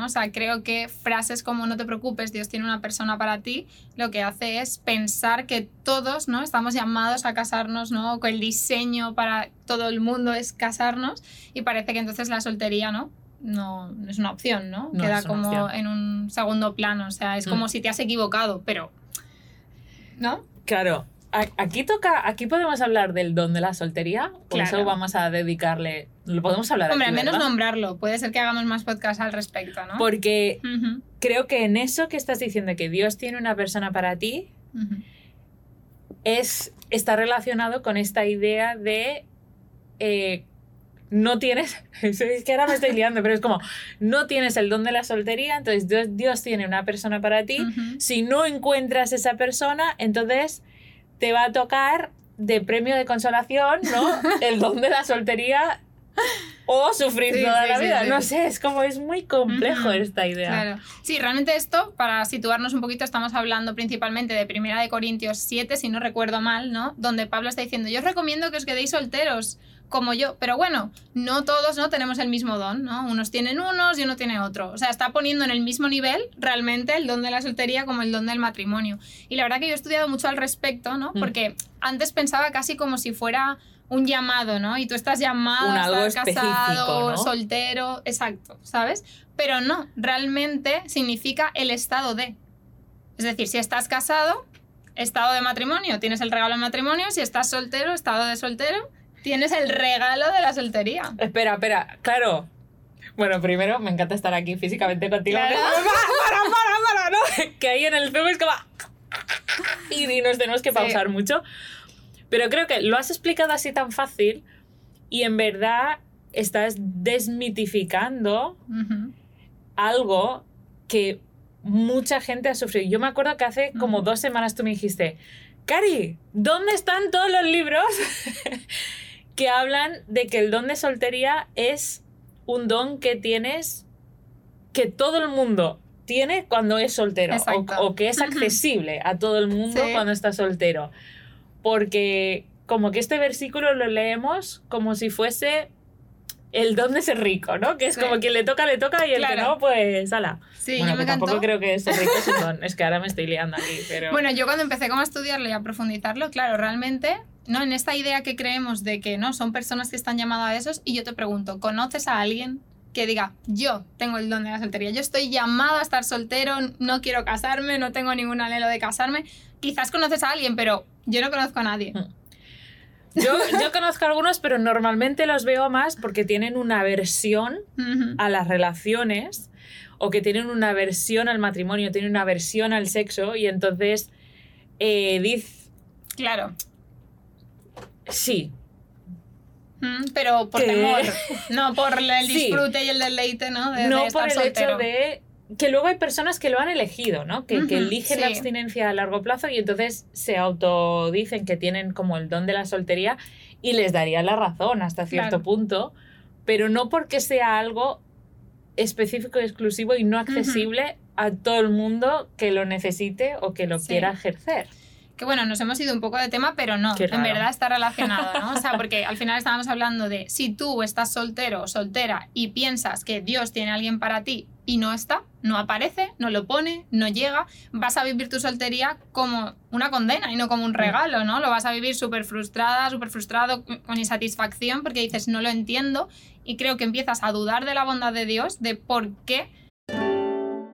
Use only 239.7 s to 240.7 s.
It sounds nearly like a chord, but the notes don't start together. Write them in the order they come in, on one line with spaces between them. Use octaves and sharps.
D5 A3 C#4 G4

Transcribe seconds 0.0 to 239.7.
O sea, creo que frases como no te preocupes, Dios tiene una persona para ti, lo que hace es pensar que todos, ¿no? Estamos llamados a casarnos, ¿no? Que el diseño para todo el mundo es casarnos y parece que entonces la soltería, ¿no? No, es una opción, ¿no? Queda como en un segundo plano, o sea, es como mm. si te has equivocado, pero... ¿No? Claro, aquí toca, aquí podemos hablar del don de la soltería, por eso vamos a dedicarle, lo podemos hablar. Hombre, al menos nombrarlo, puede ser que hagamos más podcasts al respecto, ¿no? Porque creo que en eso que estás diciendo que Dios tiene una persona para ti, es, está relacionado con esta idea de eh, no tienes, es que ahora me estoy liando, pero es como, no tienes el don de la soltería, entonces Dios, tiene una persona para ti, si no encuentras esa persona, entonces te va a tocar de premio de consolación, ¿no? El don de la soltería o sufrir toda la vida. no sé, es como es muy complejo esta idea. Claro. Sí, realmente esto, para situarnos un poquito, estamos hablando principalmente de Primera de Corintios 7, si no recuerdo mal, ¿no? Donde Pablo está diciendo, yo os recomiendo que os quedéis solteros como yo, pero bueno, no todos no tenemos el mismo don, ¿no? Unos tienen unos y uno tiene otro. O sea, está poniendo en el mismo nivel realmente el don de la soltería como el don del matrimonio. Y la verdad que yo he estudiado mucho al respecto, ¿no? Mm. Porque antes pensaba casi como si fuera un llamado, ¿no? Y tú estás llamado, estás casado, soltero, exacto, ¿sabes? Pero no, realmente significa el estado de. Es decir, si estás casado, estado de matrimonio, tienes el regalo de matrimonio, si estás soltero, estado de soltero, tienes el regalo de la soltería. Espera, espera, claro. Bueno, primero me encanta estar aquí físicamente contigo. Claro. Para, para, para, ¿no? Que ahí en el Zoom es como y nos tenemos que Sí. pausar mucho. Pero creo que lo has explicado así tan fácil y en verdad estás desmitificando algo que mucha gente ha sufrido. Yo me acuerdo que hace como dos semanas tú me dijiste, Cari, ¿dónde están todos los libros que hablan de que el don de soltería es un don que tienes, que todo el mundo tiene cuando es soltero o, que es accesible a todo el mundo Sí. cuando está soltero? Porque como que este versículo lo leemos como si fuese el don de ser rico, ¿no? Que es Sí. como quien le toca, le toca y el que Claro. no, pues ala. Sí, bueno, yo me que tampoco creo que ser rico es un don. Es que ahora me estoy liando aquí, pero... Bueno, yo cuando empecé como a estudiarlo y a profundizarlo, claro, realmente, ¿no? En esta idea que creemos de que no son personas que están llamadas a esos, y yo te pregunto, ¿conoces a alguien que diga, yo tengo el don de la soltería, yo estoy llamado a estar soltero, no quiero casarme, no tengo ningún anhelo de casarme? Quizás conoces a alguien, pero yo no conozco a nadie. Mm. Yo, yo conozco algunos, pero normalmente los veo más porque tienen una aversión a las relaciones o que tienen una aversión al matrimonio, tienen una aversión al sexo y entonces eh, dice, Claro. sí, Mm, Pero por ¿Qué? temor, no por el Sí. disfrute y el deleite, ¿no? De, no de por el hecho de que luego hay personas que lo han elegido, ¿no? Que, eligen la abstinencia a largo plazo y entonces se autodicen que tienen como el don de la soltería y les daría la razón hasta cierto Claro. punto, pero no porque sea algo específico, exclusivo y no accesible a todo el mundo que lo necesite o que lo Sí. quiera ejercer. Que bueno, nos hemos ido un poco de tema, pero no, en verdad está relacionado, ¿no? O sea, porque al final estábamos hablando de si tú estás soltero o soltera y piensas que Dios tiene a alguien para ti y no está, no aparece, no lo pone, no llega, vas a vivir tu soltería como una condena y no como un regalo, ¿no? Lo vas a vivir súper frustrada, súper frustrado, con insatisfacción, porque dices, no lo entiendo y creo que empiezas a dudar de la bondad de Dios, de por qué